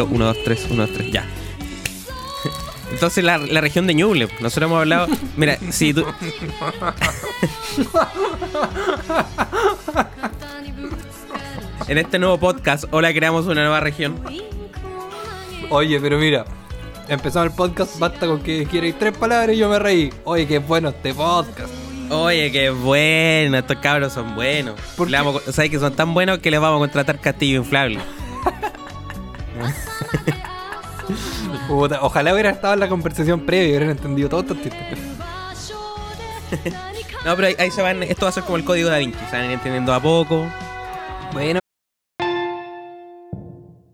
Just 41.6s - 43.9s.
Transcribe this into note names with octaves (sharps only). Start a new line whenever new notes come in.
F4 A5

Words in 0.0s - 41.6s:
Aló, 1, 2, 3, 1, 2, 3, ya. Entonces la, la región de Ñuble, nosotros hemos hablado. Mira, si tú. en este nuevo podcast, hola, creamos una nueva región. Oye, pero mira, empezamos el podcast, basta con que quieres tres palabras y yo me reí. Oye, qué bueno este podcast. Oye, qué bueno, estos cabros son buenos. ¿Sabes que son tan buenos que les vamos a contratar castillo inflable? Puta, ojalá hubiera estado en la conversación previa y hubieran entendido todos estos chistes. No, pero ahí, ahí se van. Esto va a ser como el código da Vinci. Se van entendiendo a poco. Bueno,